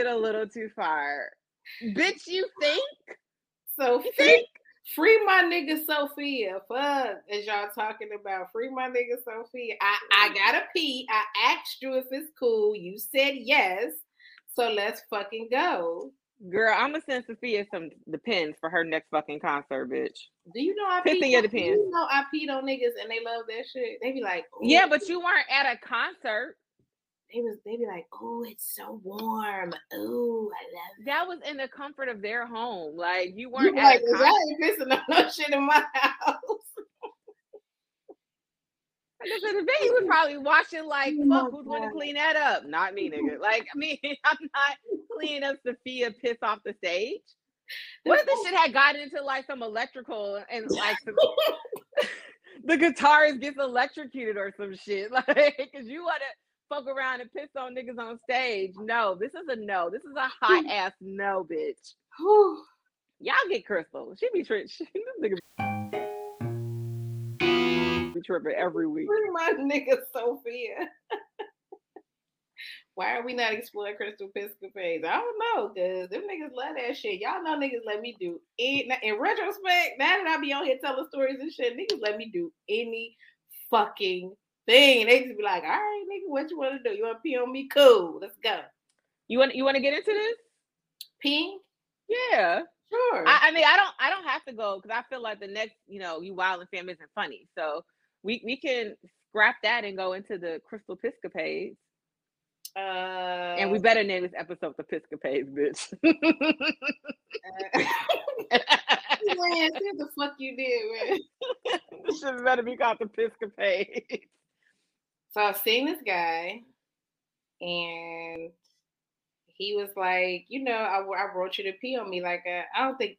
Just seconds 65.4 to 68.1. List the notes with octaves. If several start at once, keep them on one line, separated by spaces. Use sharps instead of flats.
G#2 G5
G#4 D#5 F#5
A#2
E2 B3 F4 F#4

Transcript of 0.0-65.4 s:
a little too far. Bitch, you think? You Sophia. think? Free my nigga Sophia. Fuck, as y'all talking about. Free my nigga Sophia. I, I gotta pee. I asked you if it's cool. You said yes. So let's fucking go. Girl, I'm gonna send Sophia some Depends for her next fucking concert, bitch. Do you know I peed your on, do depends. you know I peed on niggas and they love that shit? They be like, Yeah, but you weren't at a concert. they was they be like, oh, it's so warm. Oh, I love it. That was in the comfort of their home. Like you You weren't be at like, a concert. I ain't pissing no shit in my house. Like I said, the venue was probably watching like, fuck, who's going to clean that up? Not me, nigga. Like, I mean, I'm not cleaning up Sophia piss off the stage. What if this shit had gotten into like some electrical and like some, the guitarist gets electrocuted or some shit? Like, because you want to fuck around and piss on niggas on stage. No, this is a no. This is a hot hmm. ass no, bitch. Y'all get Crystal. She be tripping. This nigga